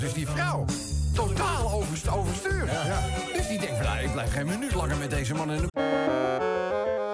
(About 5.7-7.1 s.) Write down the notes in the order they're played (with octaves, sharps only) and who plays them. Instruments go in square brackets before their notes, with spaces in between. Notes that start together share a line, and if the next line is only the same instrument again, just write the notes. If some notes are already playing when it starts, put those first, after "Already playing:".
[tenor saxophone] D#3 [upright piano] C#4
[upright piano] C#4
[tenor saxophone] C3 [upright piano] D#4
[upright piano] F#4
[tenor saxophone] F#3 [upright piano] A4
[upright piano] C5
[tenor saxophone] G#3 [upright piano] C5
[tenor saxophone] A3 [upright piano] C5
[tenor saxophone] G#3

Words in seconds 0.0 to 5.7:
Dus die vrouw. Totaal overst overstuur. Dus die denkt, van, nou, ik blijf geen minuut langer met deze man in een